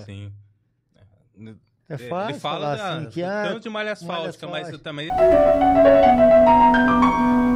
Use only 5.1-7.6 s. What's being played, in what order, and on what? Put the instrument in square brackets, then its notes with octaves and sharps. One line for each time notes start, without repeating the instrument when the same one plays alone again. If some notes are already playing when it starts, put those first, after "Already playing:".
Already playing: [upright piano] F#5
[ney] F#4 [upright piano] E5
[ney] C#4 [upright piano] D5
[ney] C#4 [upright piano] E5
[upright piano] F#5
E5
C#5
E5
[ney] B3 [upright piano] F#5
[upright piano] E5
[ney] B3 [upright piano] E5
[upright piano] A#5
A#5
G6
D6
C#6
[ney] B3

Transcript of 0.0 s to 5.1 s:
sim. É fácil ele fala falar da, assim que ah, tanto de malha asfáltica, mas também